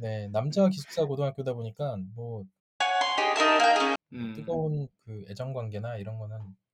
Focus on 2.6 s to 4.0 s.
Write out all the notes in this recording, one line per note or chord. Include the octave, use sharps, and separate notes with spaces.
C#5 F#5 G#5
C6
D#4 G4 G#4
D#4 A#4 E5 A5
A#3 G5
C#4 G#4